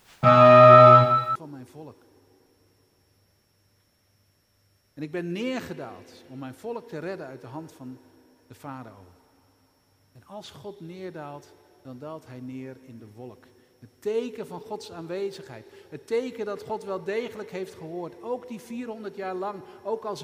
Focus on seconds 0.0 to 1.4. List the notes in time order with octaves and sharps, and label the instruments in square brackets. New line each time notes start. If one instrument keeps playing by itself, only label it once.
[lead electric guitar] B2 [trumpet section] D#5 G#5 [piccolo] E6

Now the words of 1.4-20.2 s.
van mijn volk. En ik ben neergedaald om mijn volk te redden uit de hand van de farao. En als God neerdaalt, dan daalt hij neer in de wolk. Het teken van Gods aanwezigheid. Het teken dat God wel degelijk heeft gehoord. Ook die 400 jaar lang, ook als